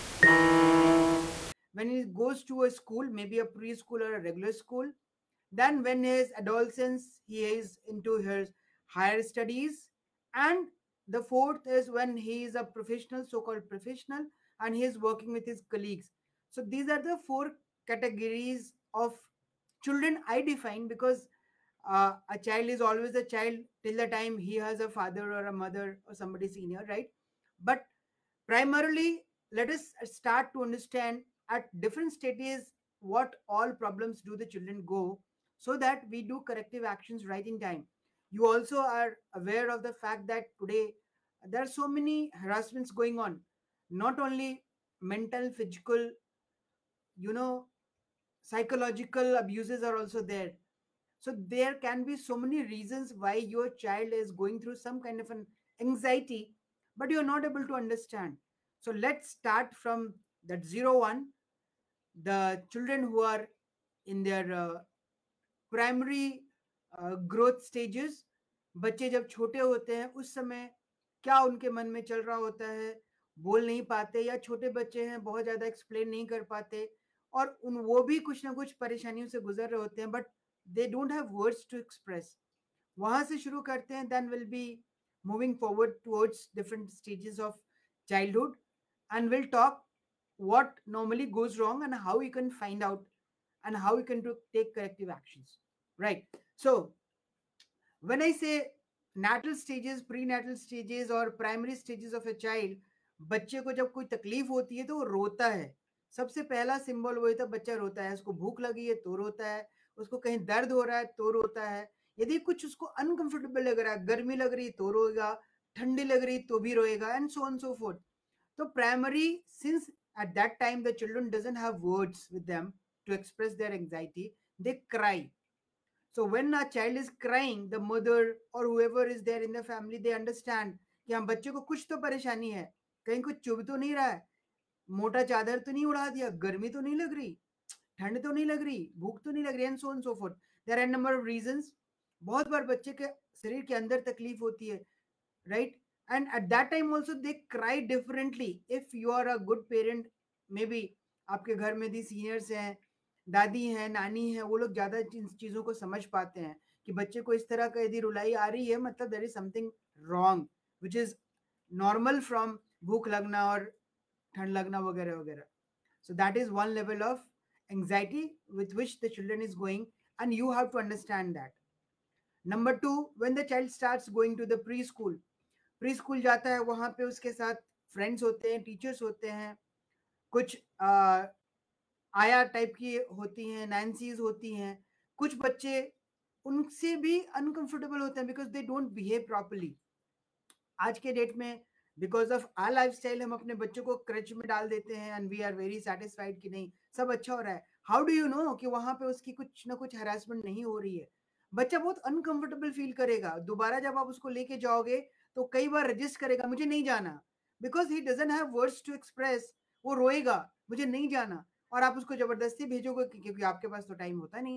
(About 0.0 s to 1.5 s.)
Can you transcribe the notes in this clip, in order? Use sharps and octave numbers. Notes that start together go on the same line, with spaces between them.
D#3 E3 E4 A#6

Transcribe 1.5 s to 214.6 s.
when he goes to a school maybe a preschool or a regular school then when he is adolescence he is into his higher studies and the fourth is when he is a professional so-called professional and he is working with his colleagues. So these are the four categories of children I define because uh, a child is always a child till the time he has a father or a mother or somebody senior, right? But primarily, let us start to understand at different stages what all problems do the children go so that we do corrective actions right in time. You also are aware of the fact that today there are so many harassments going on, not only mental, physical, you know, psychological abuses are also there so there can be so many reasons why your child is going through some kind of an anxiety but you're not able to understand so let's start from that zero one the children who are in their uh, primary uh, growth stages बच्चे जब छोटे होते हैं उस समय क्या उनके मन में चल रहा होता है बोल नहीं पाते या छोटे बच्चे हैं बहुत ज़्यादा एक्सप्लेन नहीं कर पाते और उन, वो भी कुछ ना कुछ परेशानियों से गुजर रहे होते हैं but they don't have words to express वहाँ से शुरू करते हैं then will be moving forward towards different stages of childhood and will talk what normally goes wrong and how you can find out and how you can to take corrective action right so when I say natal stages pre natal stages और primary stages of a child बच्चे को जब कोई तकलीफ़ होती है तो वो रोता है। सबसे पहला सिंबल वही था, बच्चा रोता है, उसको भूख लगी है तो रोता है, उसको कहीं दर्द हो रहा है तो रोता है, यदि कुछ उसको अनकंफर्टेबल लग रहा है, गर्मी लग रही तो रोएगा, ठंडी लग रही तो भी रोएगा and so on so forth तो primary since at that time the children doesn't have words with them to express their anxiety they cry so when a child is crying the mother और whoever is there in the family they understand कि हम बच्चे को कुछ तो परेशानी है, कहीं कुछ चुभ तो नहीं रहा है मोटा चादर तो नहीं उड़ा दिया, गर्मी तो नहीं लग रही, ठंड तो नहीं लग रही, भूख तो नहीं लग रही and so so forth there are number of reasons बहुत बार बच्चे के शरीर के अंदर तकलीफ़ होती है right and at that time also they cry differently if you are a good parent may be आपके घर में दी सीनियर्स हैं, दादी हैं, नानी हैं, वो लोग ज़्यादा इन चीज़ों को समझ पाते हैं कि बच्चे को इस तरह का यदि रुलाई आ रही है मतलब there is something wrong which is normal from भूख लगना और ठंड लगना वगैरह वगैरह। So that is one level of anxiety with which the children is going and you have to understand that number two when the child start going to the pre school pre school जाता है, वहाँ पर उसके साथ friends होते हैं teachers होते हैं, कुछ आया टाइप की होती हैं नाइन्सीज होती हैं, कुछ बच्चे उनसे भी अनकंफर्टेबल होते हैं because they don't behave properly आज के डेट में because of our life style हम अपने बच्चों को क्रच में डाल देते हैं and we are very satisfied कि नहीं, सब अच्छा हो रहा है। हाउ डू यू नो कि वहाँ पे उसकी कुछ ना कुछ हरासमेंट नहीं हो रही है? बच्चा बहुत अनकंफर्टेबल फील करेगा। दोबारा जब आप उसको लेके जाओगे तो कई बार रजिस्ट करेगा, मुझे नहीं जाना। Because he doesn't have words to express वो रोएगा, मुझे नहीं जाना। और आप उसको ज़बरदस्ती भेजोगे क्योंकि आपके पास तो टाइम होता नहीं